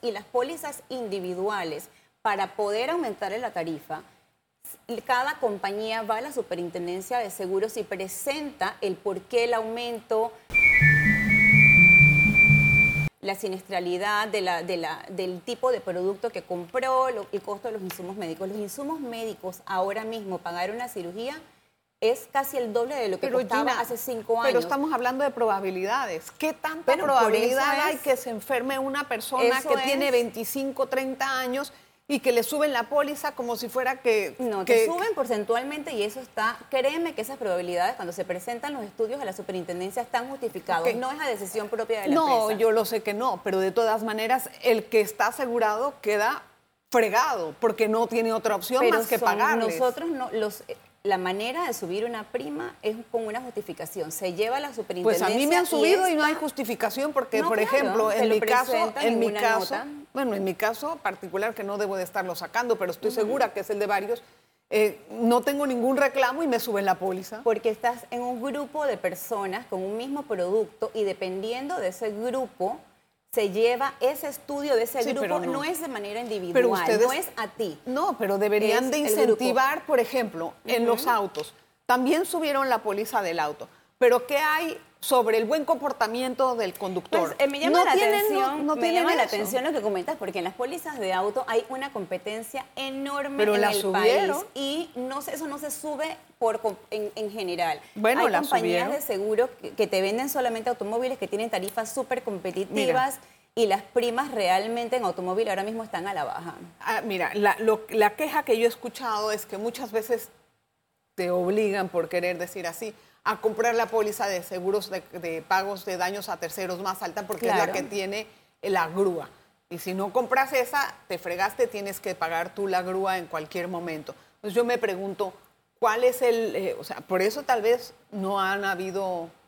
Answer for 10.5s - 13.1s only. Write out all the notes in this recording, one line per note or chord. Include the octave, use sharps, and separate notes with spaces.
D7
C#7
B6
D3 A6
G#3 B6
G#3 C#7
D3 D7
F3
D3
G#3
D3
D3